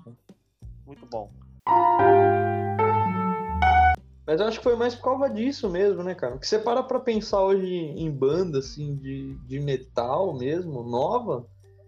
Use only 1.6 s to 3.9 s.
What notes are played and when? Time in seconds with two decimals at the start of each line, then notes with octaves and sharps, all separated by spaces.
1.67 F4 A#5 B5
1.99 G#2 F4 G4 G5
2.79 A4
3.06 F#3
3.49 D#2
3.62 F#5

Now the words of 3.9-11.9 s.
Mas eu acho que foi mais por causa disso mesmo, né, cara? Porque você para pra pensar hoje em banda, assim, de, de metal mesmo, nova,